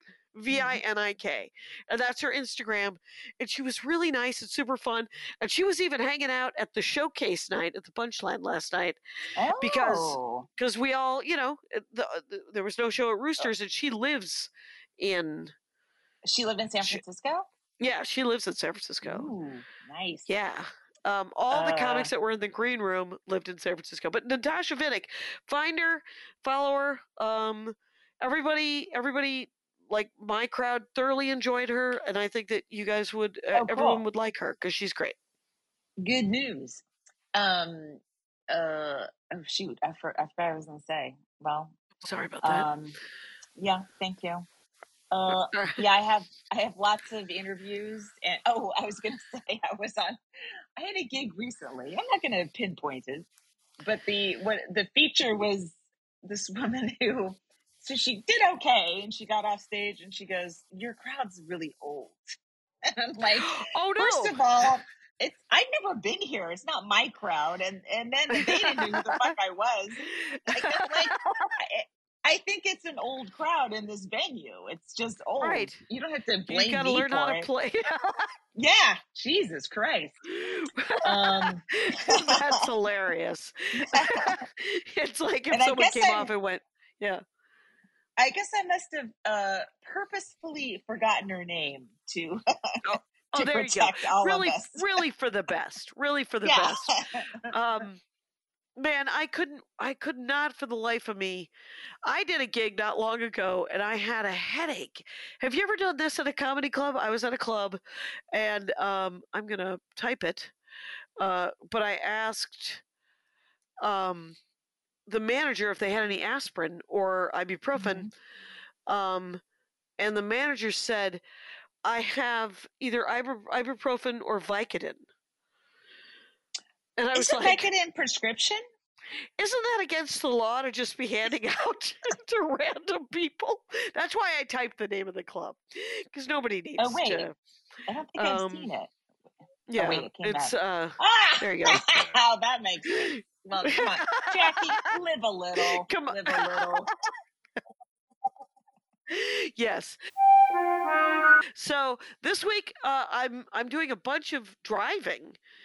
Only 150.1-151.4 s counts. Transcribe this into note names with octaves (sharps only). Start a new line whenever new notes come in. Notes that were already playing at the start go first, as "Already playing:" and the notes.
G5
F4
D#4
F#6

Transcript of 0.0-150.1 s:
V I N I K, and that's her Instagram. And she was really nice and super fun. And she was even hanging out at the showcase night at the Punchline last night because- Oh. because we all, you know, uh, the, the, there was no show at Roosters, and she lives in she lived in San Francisco. yeah, she lives in San Francisco. Ooh, nice. Yeah. Um, all the Uh. comics that were in the green room lived in San Francisco. But Natasha Vinik, find her, follow her. Um, everybody, everybody, like my crowd, thoroughly enjoyed her, and I think that you guys would, uh, Oh, everyone would like her because she's great. Good news. Um. Uh. Oh shoot. I, for, I forgot what I was gonna say. Well. Sorry about that. Um. Yeah. Thank you. Uh. Yeah. I have. I have lots of interviews. And oh, I was gonna say I was on. I had a gig recently. I'm not gonna pinpoint it, but the what the feature was this woman who. So she did okay, and she got off stage, and she goes, "Your crowd's really old." And I'm like, oh no! First of all, it's I've never been here. It's not my crowd, and and then they didn't know who the fuck I was. Like, like I, I think it's an old crowd in this venue. It's just old. Right. You don't have to blame You got to me learn for how to it. play. Yeah. Jesus Christ. Um, That's hilarious. it's like if And someone came I'm- off and went, yeah. I guess I must have uh, purposefully forgotten her name to Oh, to there you go. Really, of us. really for the best. Really for the yeah. best. Um, man, I couldn't. I could not for the life of me. I did a gig not long ago, and I had a headache. Have you ever done this at a comedy club? I was at a club, and um, I'm gonna type it. Uh, but I asked um, the manager if they had any aspirin or ibuprofen, um, and the manager said, "I have either ibuprofen or Vicodin." And I was Isn't like, Vicodin prescription? isn't that against the law to just be handing out to random people? That's why I typed the name of the club because nobody needs Oh wait, to. I don't think I've um, seen it. Yeah, wait, it it's back. uh. Ah, there you go. oh, that makes sense. Well, come on, Jackie, live a little. Come on. live a little. yes.